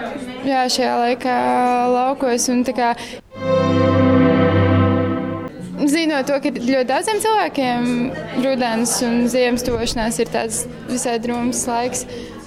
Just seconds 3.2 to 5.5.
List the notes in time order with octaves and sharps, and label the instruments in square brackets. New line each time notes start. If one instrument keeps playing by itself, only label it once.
[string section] G2 E3 C4 C5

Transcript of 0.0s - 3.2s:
jā, šajā laikā laukos. Un, kā,